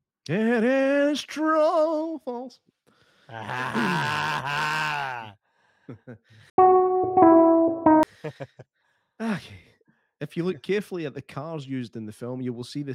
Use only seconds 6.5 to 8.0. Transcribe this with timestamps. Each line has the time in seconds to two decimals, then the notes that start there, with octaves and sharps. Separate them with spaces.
6.58 F#4
7.17 F#4
7.22 E4
7.86 D#4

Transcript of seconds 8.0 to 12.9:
Okay. If you look carefully at the cars used in the film, you will see the